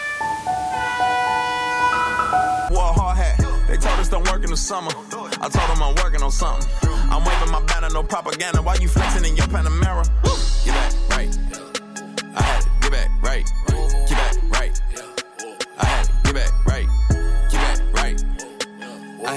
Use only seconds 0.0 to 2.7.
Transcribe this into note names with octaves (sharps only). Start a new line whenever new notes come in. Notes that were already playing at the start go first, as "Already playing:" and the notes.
Already playing: D5
A5
F#5
B4 A5
F#5
A5
B5
E6
F#6
E6
F#5